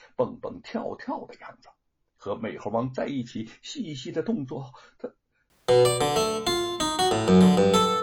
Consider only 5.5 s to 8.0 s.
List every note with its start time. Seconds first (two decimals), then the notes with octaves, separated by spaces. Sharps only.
5.69 B2
5.85 D5
6.01 D3
6.16 A3
6.47 F4
6.80 D#4
6.99 F#4
7.11 A2
7.28 F#2
7.41 D3
7.57 G2
7.74 A4